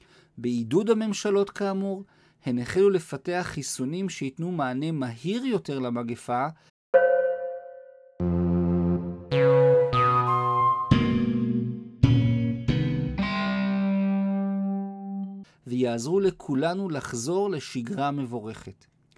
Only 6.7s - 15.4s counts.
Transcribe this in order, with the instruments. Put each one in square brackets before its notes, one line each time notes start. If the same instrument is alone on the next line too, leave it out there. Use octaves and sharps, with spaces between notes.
[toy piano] C5 C#5 F5
[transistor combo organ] F2
[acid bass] C#3 [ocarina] B4
[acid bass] B2 [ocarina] D#6
[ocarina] C6
[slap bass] B2 G#3 A#3
A#2 C#4
C2 D#3 B3
[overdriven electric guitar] G3 C6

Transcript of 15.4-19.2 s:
ויעזרו לכולנו לחזור לשגרה מבורכת.